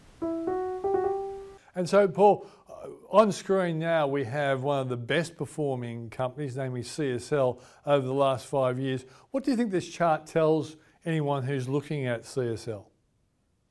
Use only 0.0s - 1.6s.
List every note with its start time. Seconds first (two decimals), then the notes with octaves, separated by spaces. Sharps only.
0.22 E4
0.47 F#4
0.84 G4
0.94 F#4
1.04 G4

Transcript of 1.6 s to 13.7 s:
And so, Paul, uh, on screen now we have one of the best performing companies, namely CSL, over the last five years. What do you think this chart tells anyone who's looking at CSL?